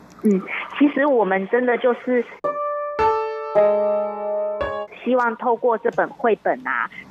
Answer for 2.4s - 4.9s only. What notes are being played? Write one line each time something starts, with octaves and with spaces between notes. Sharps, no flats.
D5
A4
G#3
C#5